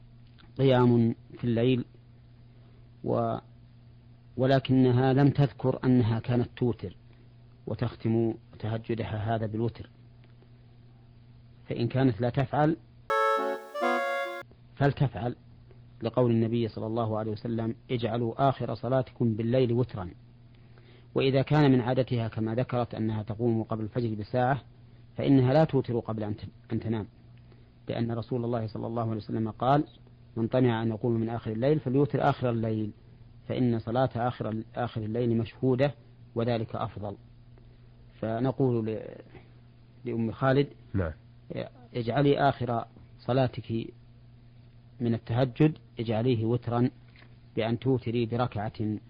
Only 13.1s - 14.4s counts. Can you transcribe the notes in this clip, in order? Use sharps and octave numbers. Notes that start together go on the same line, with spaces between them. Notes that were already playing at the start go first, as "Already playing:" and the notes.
Already playing: A4 C#5
A3 C#4 F#4
D5
B3 F4 C#5 F5
F4